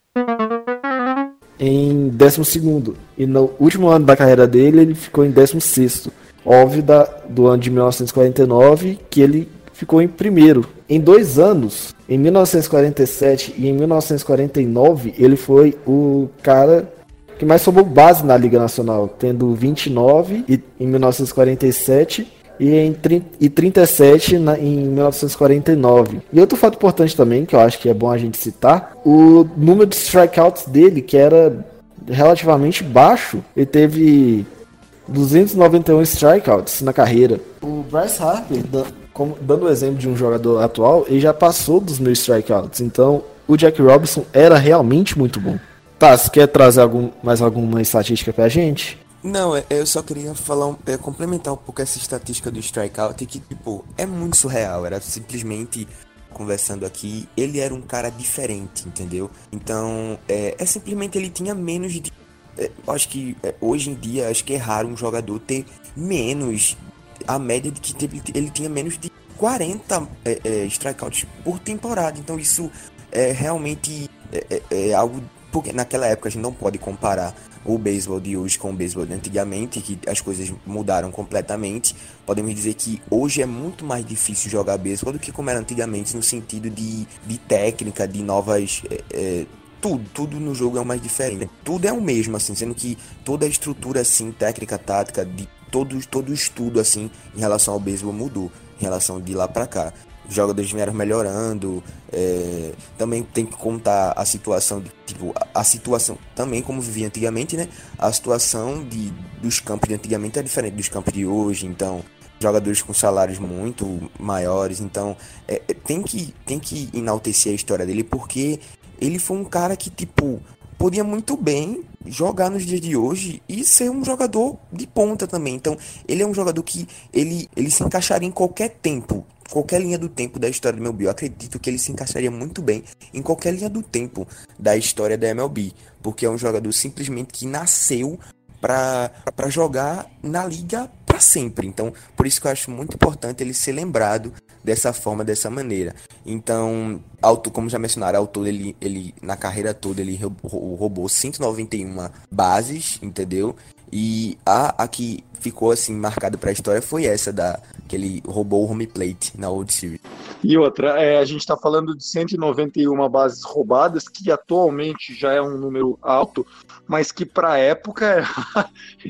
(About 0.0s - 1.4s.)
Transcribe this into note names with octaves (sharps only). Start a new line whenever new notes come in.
B3
A#3
A3
A#3
B3
C#4
C4
B3
C4
C#4